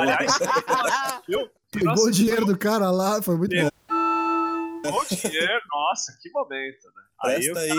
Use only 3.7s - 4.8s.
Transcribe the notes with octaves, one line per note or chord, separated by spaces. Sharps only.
E4 A5 E6